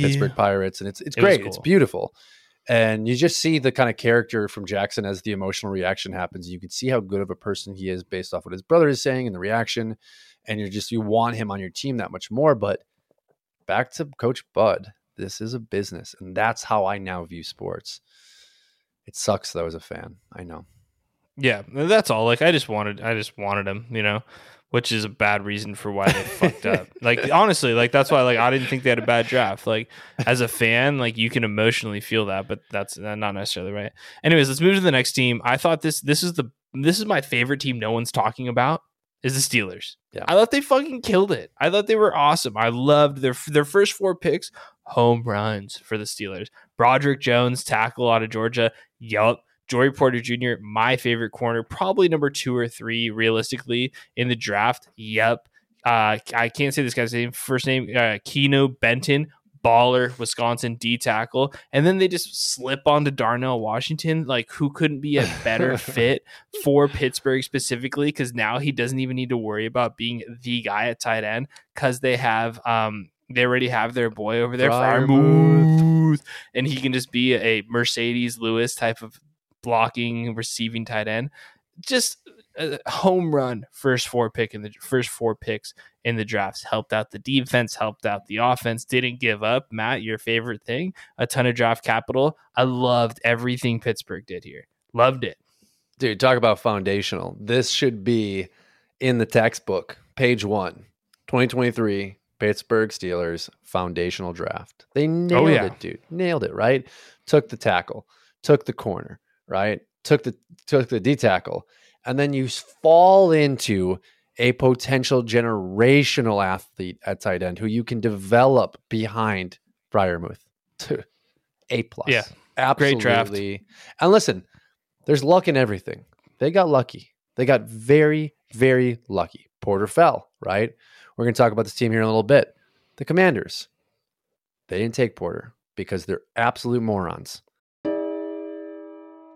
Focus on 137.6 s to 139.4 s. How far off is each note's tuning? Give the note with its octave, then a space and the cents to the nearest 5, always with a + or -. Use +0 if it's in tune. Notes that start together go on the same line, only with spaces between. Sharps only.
E4 -45 G#4 -30 D5 +0